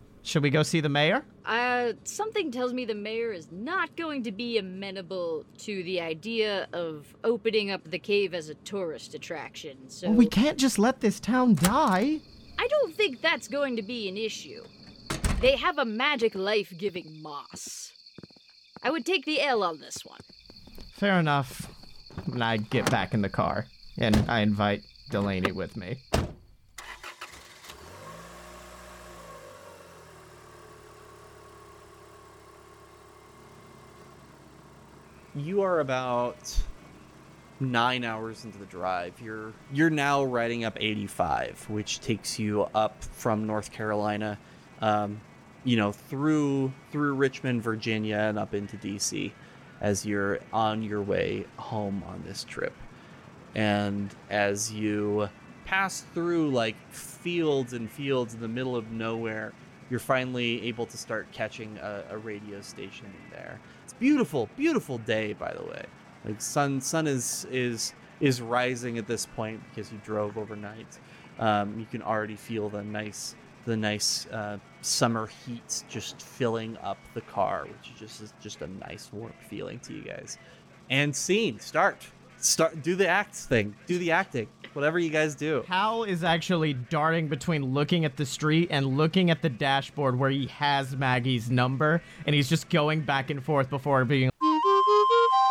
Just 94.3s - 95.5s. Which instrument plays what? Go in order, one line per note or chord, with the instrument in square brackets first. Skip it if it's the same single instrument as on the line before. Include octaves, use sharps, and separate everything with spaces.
[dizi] D#4 [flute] C6
[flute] A#5
[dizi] G4 [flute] C6
[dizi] G#4
A#4
G5